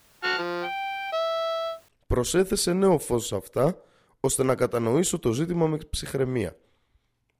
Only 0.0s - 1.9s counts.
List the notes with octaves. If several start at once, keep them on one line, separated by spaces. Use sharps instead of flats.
F#4 A5 F6
F3
G5
E5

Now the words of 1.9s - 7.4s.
προσέθεσε νέο φως σε αυτά, ώστε να κατανοήσω το ζήτημα με ψυχραιμία.